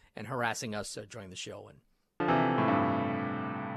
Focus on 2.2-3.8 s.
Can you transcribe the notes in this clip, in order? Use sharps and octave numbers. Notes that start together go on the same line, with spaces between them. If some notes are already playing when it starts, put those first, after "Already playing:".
Already playing: D3 F3
C3 E3
A2
G2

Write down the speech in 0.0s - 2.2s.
and harassing us uh, during the show. And